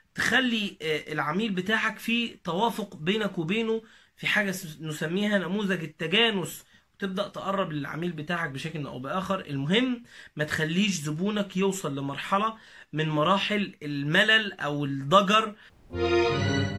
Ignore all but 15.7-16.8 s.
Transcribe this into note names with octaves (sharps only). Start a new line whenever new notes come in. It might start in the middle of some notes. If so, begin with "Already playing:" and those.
F2 F4 A#4 D#6
G#1 G2 C#3 F#6 B6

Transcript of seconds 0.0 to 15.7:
تخلي آه، العميل بتاعك في توافق بينك وبينه في حاجة نسميها نموذج التجانس. وتبدأ تقرب للعميل بتاعك بشكل أو بآخر. المهم ما تخليش زبونك يوصل لمرحلة من مراحل الملل أو الضجر